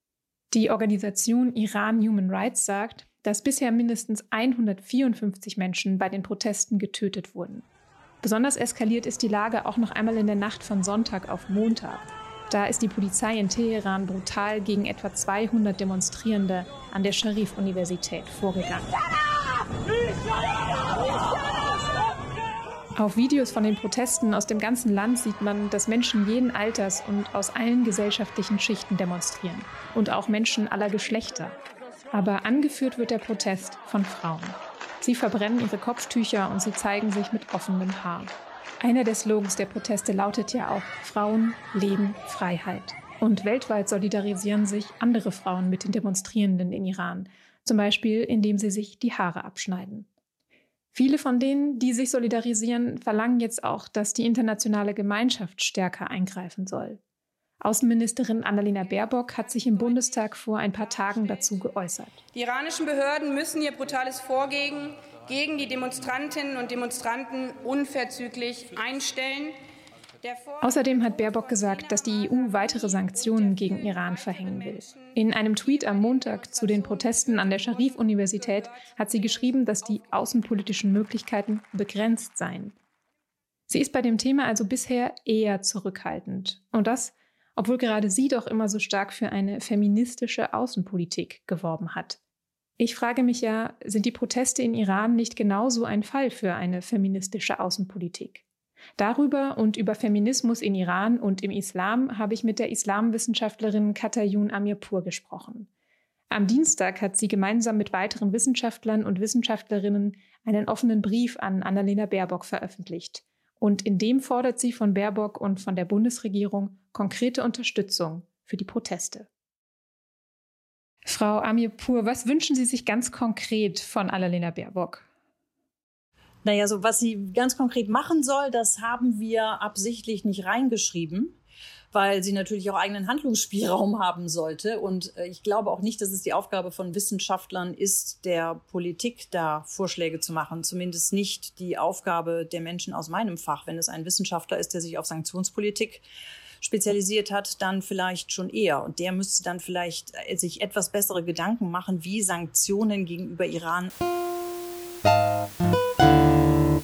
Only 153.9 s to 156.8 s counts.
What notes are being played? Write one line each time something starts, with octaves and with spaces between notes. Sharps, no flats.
F4
G#2 D#5 F5 A5
G#2 F3
B4
D#2 D3 F#3 E4 F5 F#5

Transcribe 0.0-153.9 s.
Die Organisation Iran Human Rights sagt, dass bisher mindestens 154 Menschen bei den Protesten getötet wurden. Besonders eskaliert ist die Lage auch noch einmal in der Nacht von Sonntag auf Montag. Da ist die Polizei in Teheran brutal gegen etwa 200 Demonstrierende an der Sharif-Universität vorgegangen. Auf Videos von den Protesten aus dem ganzen Land sieht man, dass Menschen jeden Alters und aus allen gesellschaftlichen Schichten demonstrieren. Und auch Menschen aller Geschlechter. Aber angeführt wird der Protest von Frauen. Sie verbrennen ihre Kopftücher und sie zeigen sich mit offenem Haar. Einer der Slogans der Proteste lautet ja auch Frauen, Leben, Freiheit. Und weltweit solidarisieren sich andere Frauen mit den Demonstrierenden in Iran, zum Beispiel indem sie sich die Haare abschneiden. Viele von denen, die sich solidarisieren, verlangen jetzt auch, dass die internationale Gemeinschaft stärker eingreifen soll. Außenministerin Annalena Baerbock hat sich im Bundestag vor ein paar Tagen dazu geäußert. Die iranischen Behörden müssen ihr brutales Vorgehen gegen die Demonstrantinnen und Demonstranten unverzüglich einstellen. Außerdem hat Baerbock gesagt, dass die EU weitere Sanktionen gegen Iran verhängen will. In einem Tweet am Montag zu den Protesten an der Sharif-Universität hat sie geschrieben, dass die außenpolitischen Möglichkeiten begrenzt seien. Sie ist bei dem Thema also bisher eher zurückhaltend. Und das, obwohl gerade sie doch immer so stark für eine feministische Außenpolitik geworben hat. Ich frage mich ja, sind die Proteste in Iran nicht genauso ein Fall für eine feministische Außenpolitik? Darüber und über Feminismus in Iran und im Islam habe ich mit der Islamwissenschaftlerin Katayun Amirpur gesprochen. Am Dienstag hat sie gemeinsam mit weiteren Wissenschaftlern und Wissenschaftlerinnen einen offenen Brief an Annalena Baerbock veröffentlicht. Und in dem fordert sie von Baerbock und von der Bundesregierung konkrete Unterstützung für die Proteste. Frau Amirpur, was wünschen Sie sich ganz konkret von Annalena Baerbock? Naja, so was sie ganz konkret machen soll, das haben wir absichtlich nicht reingeschrieben, weil sie natürlich auch eigenen Handlungsspielraum haben sollte. Und äh, ich glaube auch nicht, dass es die Aufgabe von Wissenschaftlern ist, der Politik da Vorschläge zu machen. Zumindest nicht die Aufgabe der Menschen aus meinem Fach. Wenn es ein Wissenschaftler ist, der sich auf Sanktionspolitik spezialisiert hat, dann vielleicht schon eher. Und der müsste dann vielleicht äh, sich etwas bessere Gedanken machen, wie Sanktionen gegenüber Iran